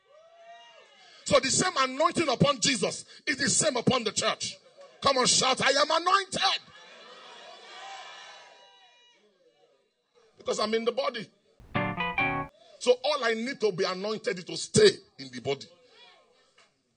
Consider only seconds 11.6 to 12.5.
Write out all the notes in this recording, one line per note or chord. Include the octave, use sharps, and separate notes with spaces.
A#2 D3 F#3 D4 F4
F3 B4
D#2 B2 D#3 C#4 F#4 G5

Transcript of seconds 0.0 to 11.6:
So the same anointing upon Jesus is the same upon the church. Come on, shout, I am anointed. Because I'm in the body.